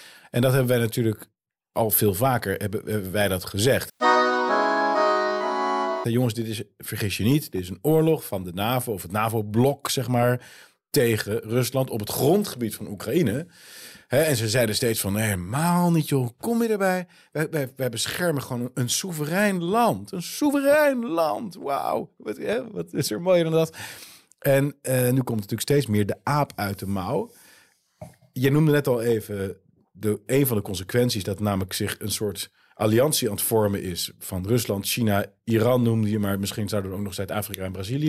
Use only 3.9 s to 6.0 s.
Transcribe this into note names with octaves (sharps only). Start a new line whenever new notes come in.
B3 D#4 F#4 D#5
D#5
B4
G#3 C#4 E4 C#5
G#3 D#4 F#4 D#5
A3 C#4 F#4 B5
D#4 F#4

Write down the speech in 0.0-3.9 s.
En dat hebben wij natuurlijk al veel vaker hebben, hebben wij dat gezegd.